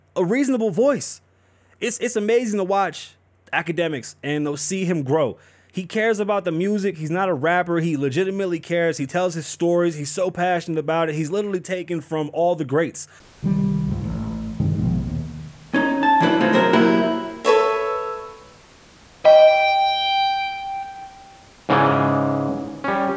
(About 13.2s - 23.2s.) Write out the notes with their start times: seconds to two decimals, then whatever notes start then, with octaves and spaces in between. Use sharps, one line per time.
13.42 C2 D#3 G3
13.88 C#2 G#2
14.04 A1
14.60 G2 C3 D#3 G#3
14.78 A#1 F2 B2
15.06 D#2
15.74 C#4 D#4
16.03 A5
16.20 E3 F#3 D4 E4 B4
16.41 G#3 A3 C4 D#4 F4
16.53 C3 F#3 G#3 C4 A#4
16.73 F#3 A#3 E4 F#4 G4
17.45 A4 B4 C#5 E5
19.25 D#5 G5
21.69 G#2 C#3 E3 G#3 D5 G#5
22.84 G3 C#4